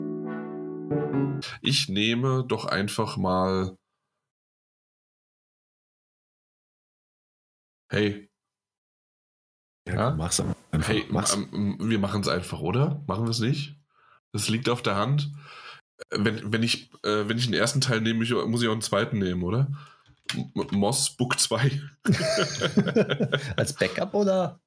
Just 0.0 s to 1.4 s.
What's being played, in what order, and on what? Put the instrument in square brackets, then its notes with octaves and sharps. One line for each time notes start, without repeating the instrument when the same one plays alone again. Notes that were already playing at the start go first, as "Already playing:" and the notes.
Already playing: [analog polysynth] E3 A3 D4 F#4
E3 A3 D4 F#4
[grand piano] D3 [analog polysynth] E3 A3 D4 F#4
[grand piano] C#3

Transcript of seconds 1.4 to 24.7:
Ich nehme doch einfach mal. Hey, Ja, Ja? mach's einfach. hey, mach's. ähm, wir machen es einfach, oder? Machen wir es nicht? Das liegt auf der Hand. Äh, Wenn, wenn, ich, äh, wenn ich den ersten Teil nehme, ich- muss ich auch einen zweiten nehmen, oder? M Moss Book 2. Als Backup oder?